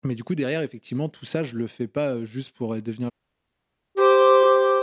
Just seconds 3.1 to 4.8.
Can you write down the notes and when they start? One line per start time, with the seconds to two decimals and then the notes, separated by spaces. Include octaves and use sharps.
3.98 G4 C5 D6
4.45 G4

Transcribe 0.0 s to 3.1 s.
Mais du coup derrière, effectivement, tout ça, je le fais pas euh, juste pour devenir